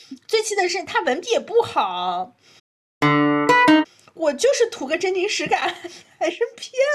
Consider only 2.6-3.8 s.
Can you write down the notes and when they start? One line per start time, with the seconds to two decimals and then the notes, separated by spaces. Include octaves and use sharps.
3.02 D3
3.49 B4
3.68 D#4